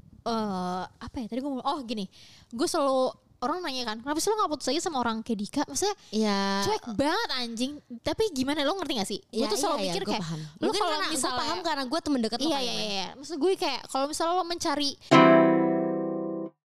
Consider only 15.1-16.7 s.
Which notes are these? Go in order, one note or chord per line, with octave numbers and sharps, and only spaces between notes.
E3 G3 C4 E4 F#4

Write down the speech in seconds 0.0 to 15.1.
eh apa ya tadi gue ngomong oh gini, gue selalu orang nanya kan, kenapa sih lo gak putus aja sama orang kayak Dika? Maksudnya Iya. cuek banget anjing. Tapi gimana lo ngerti gak sih? Gue Iya, tuh selalu iya, mikir iya, kayak paham. lo Mungkin kalau misalnya paham karena gue temen deket lo Iya iya iya. Maksud gue kayak kalau misalnya lo mencari